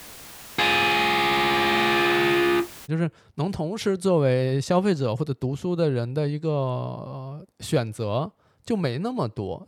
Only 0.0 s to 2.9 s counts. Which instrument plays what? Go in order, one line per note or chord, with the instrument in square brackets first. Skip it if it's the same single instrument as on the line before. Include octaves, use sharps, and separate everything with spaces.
[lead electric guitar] F4 G#4